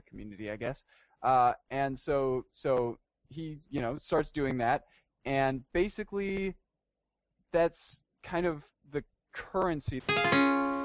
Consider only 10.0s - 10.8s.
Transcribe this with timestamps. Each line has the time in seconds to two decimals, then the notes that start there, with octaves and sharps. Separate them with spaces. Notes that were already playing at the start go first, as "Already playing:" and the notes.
10.09 G#4
10.16 F5
10.24 F4
10.32 C#4